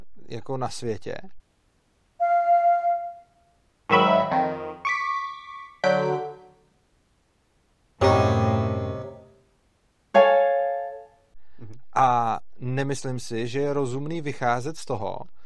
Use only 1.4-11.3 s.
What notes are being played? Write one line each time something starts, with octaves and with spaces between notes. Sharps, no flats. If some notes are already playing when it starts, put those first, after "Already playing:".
F5
G#2 D#3 F#3 E5 B5
F2 D#3
C#6 D6 B6
D3 F#3 G6 B6 D7
F#2 A2 C3 D#4 G4 C#5
A4 C#5 F5 G#5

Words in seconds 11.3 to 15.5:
mm. a nemyslím si, že je rozumný vycházet z toho,